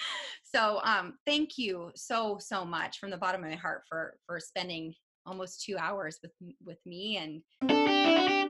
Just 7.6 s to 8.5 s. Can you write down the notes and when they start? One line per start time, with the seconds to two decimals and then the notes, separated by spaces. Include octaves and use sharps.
7.61 C4
7.69 D4 A4
7.87 G4
8.04 E4
8.16 F#4
8.28 G4